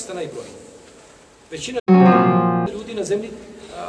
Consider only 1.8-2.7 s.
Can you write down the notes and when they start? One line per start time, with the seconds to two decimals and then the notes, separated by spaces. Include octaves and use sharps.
1.88 F#3
1.94 C#4
2.00 C3
2.06 F3
2.11 A#2